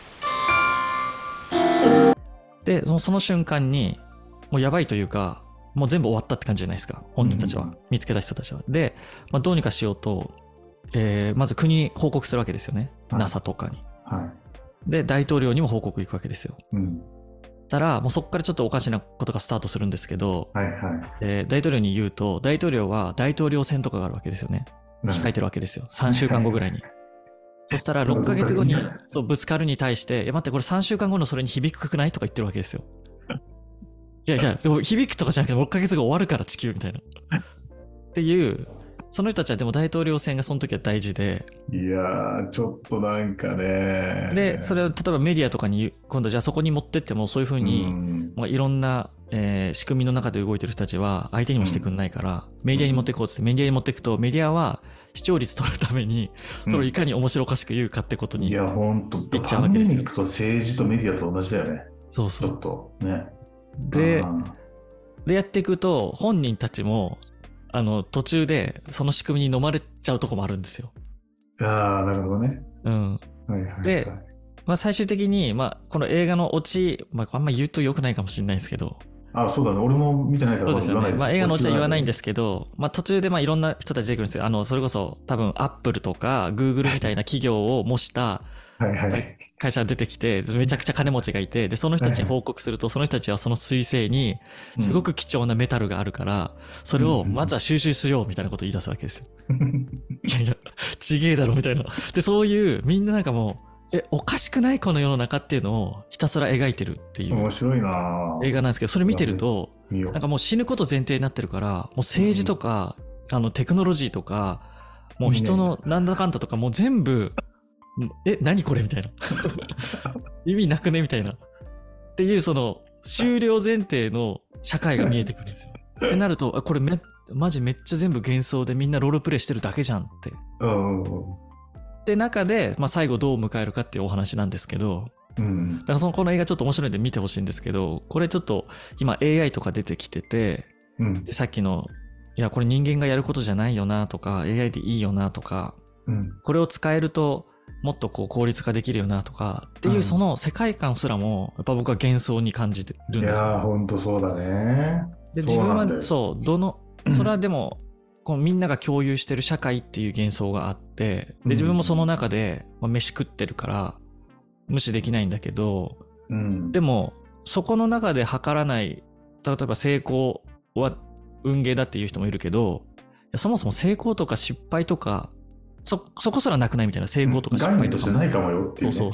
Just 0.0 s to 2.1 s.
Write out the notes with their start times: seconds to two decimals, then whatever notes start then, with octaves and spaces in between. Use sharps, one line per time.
0.23 C5 D5
0.48 F6 D7
1.52 F2 A3 E4 F4
1.82 G2 D#3 A#3 C4